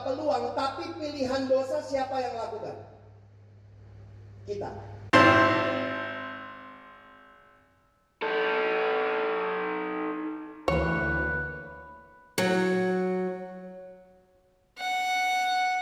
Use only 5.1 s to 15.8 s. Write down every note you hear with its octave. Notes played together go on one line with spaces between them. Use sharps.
G#1 C4 E4 C5 A5 C6
D#4 A4
D2 E3 A#3 B4 C#5
F#3
F#5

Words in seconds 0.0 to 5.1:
peluang, tapi pilihan dosa siapa yang lakukan? Kita.